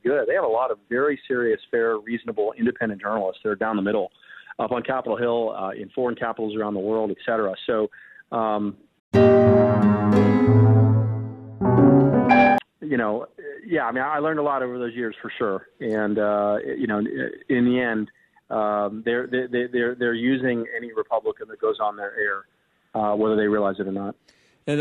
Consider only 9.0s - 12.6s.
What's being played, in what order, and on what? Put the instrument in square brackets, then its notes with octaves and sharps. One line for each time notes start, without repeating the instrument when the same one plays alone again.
[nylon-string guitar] A#2 G4 D#5
[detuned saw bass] G#2
[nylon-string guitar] G#3
B3 C4 G#4
[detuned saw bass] A2
[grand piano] B2 G3
C#3 C#4 F#4 G4
G#3 B3
D5 G5 G#6 D7